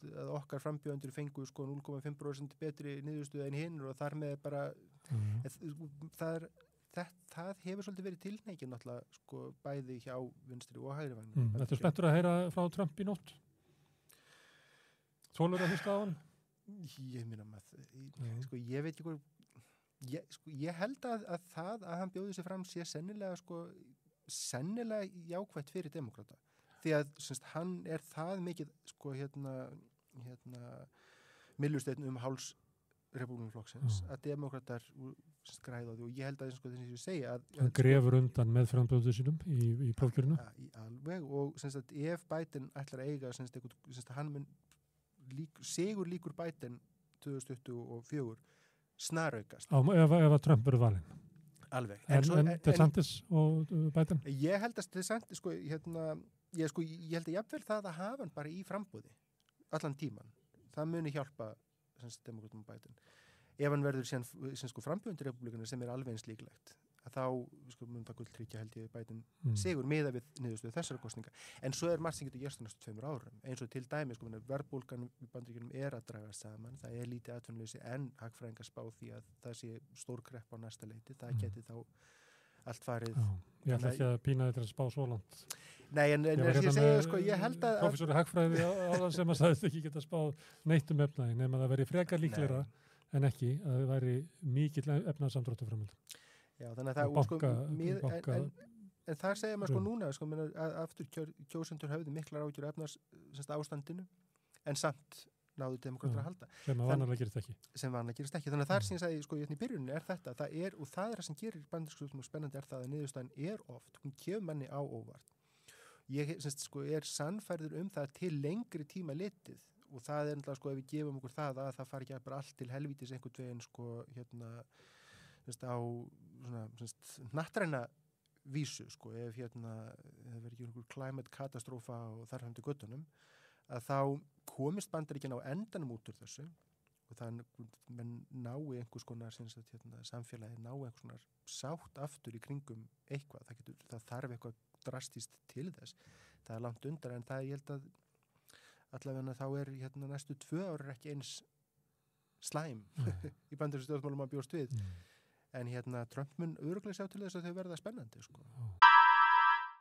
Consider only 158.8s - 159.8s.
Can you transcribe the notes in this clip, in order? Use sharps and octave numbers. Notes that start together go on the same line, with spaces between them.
A#5 B5 D6 E6 G6 G#6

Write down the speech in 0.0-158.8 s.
að okkar frambjöðundur fengu sko, 0,5% betri niðurstuð en hinn og þar með bara en það, er, það, það hefur svolítið verið tilneikin náttúrulega sko, bæði hjá vinstri og hægri vagn Mm, Þetta er spenntur að heyra frá Trump í nótt Tólur að hlusta á hann? Ég minna maður sko, ég veit ekki hvað ég, sko, ég held að, að það að hann bjóði sér fram sé sennilega sko, sennilega jákvætt fyrir demokrata því að semst, hann er það mikið sko hérna, hérna millusteinn um háls republikanflokksins Já. að demokrater skræða því. Og ég held að sko, þess að ég segja að, Hann grefur undan með frambjóðu sínum í, í í alveg. Og semst að ef Biden ætlar að eiga semst, eitthvað, semst að hann mun lík, segur líkur Biden 2024 snaraukast. Á, ef, ef að Trump verður valinn. Alveg. En, svo- en DeSantis og uh, Biden? Ég held að DeSantis sko, hérna, ég, sko, ég held að jafnvel það að hafa hann bara í frambúði allan tíman, það muni hjálpa demokratum Biden. Ef hann verður sem, sem sko frambjöðundir republikana sem er alveg eins líklegt að þá sko, mun það gulltryggja held ég Biden Mm. sigur miða við niðurstöðu þessara kostninga en svo er margt sem getur gerst næstu tveimur árum. Eins og til dæmi sko verðbólgan í bandaríkjunum er að draga saman, það er lítið atvinnleysi en hagfræðingar spá því að það sé stór krepp á næsta leiti, það Mm. geti þá allt farið Já, ég ætla ekki að pína þetta að spá svo langt. Nei, en, Ég að ég hérna segja, sko, ég held að, að Professori Hagfræði áðan sem að sagðist ekki geta spáð neitt um efnaði nema það veri frekar líklegra en ekki að það væri mikill efnaðsamdráttu framöld já, þannig að það, og sko, banka, mið, en, banka en, en það segja maður sko núna, sko, menn, að aftur kjör, kjósendur höfðu miklar ágjur efnars ástandinu, en samt náðu demokrater að halda, sem að vanalega gerist ekki sem vanlega gerist ekki. Þannig að það er sem ég sagði, sko, hérna í byrjuninu er þetta, það er, og það er það sem gerir bandarskutum og spennandi er það að niðurstæðan er oft, hún kefur manni á óvart. Ég semst, sko, er sannfærður um það til lengri tíma litið og það er náttúrulega, sko, ef við gefum okkur það að það fari ekki bara allt til helvítis einhvern veginn, sko, hérna, semst, á nattræna vísu, sko, ef hérna, verður ekki einhver climate katastrófa og þar fram til göttunum, að þá komist bandaríkinn á endanum út úr þessu og það menn nái einhvers konar að, hérna, samfélagi nái einhvers konar sátt aftur í kringum eitthvað, það, getur, það þarf eitthvað drastist til þess, það er langt undar en það ég held að allavega þá er hérna, næstu tvö ára ekki eins slæm í bandaríkinn stjórnmálum að bjóst við. Mm. En hérna Trump mun öruglega sjá til þess að þau verða spennandi sko.